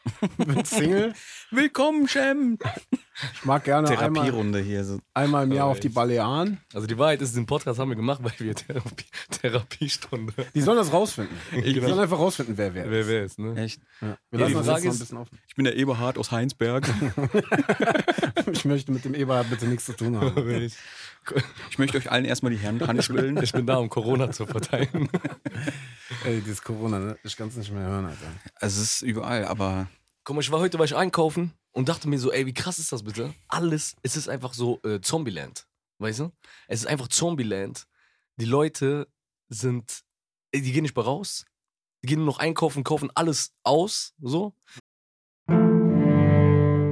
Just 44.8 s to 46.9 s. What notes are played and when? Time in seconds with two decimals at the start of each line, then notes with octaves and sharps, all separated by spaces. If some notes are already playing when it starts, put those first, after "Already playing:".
45.49 E3 F3 A3
45.87 G2 D3